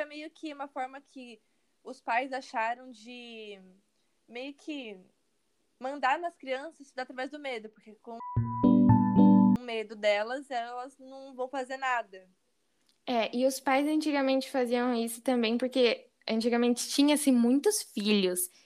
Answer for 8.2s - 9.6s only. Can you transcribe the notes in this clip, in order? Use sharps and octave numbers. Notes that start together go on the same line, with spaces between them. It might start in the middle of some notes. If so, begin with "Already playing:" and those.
Already playing: B5
A#2
G3 B3 D4
A#2 A5
G3 B3 D4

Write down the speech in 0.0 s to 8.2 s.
é meio que uma forma que os pais acharam de meio que mandar nas crianças através do medo, porque com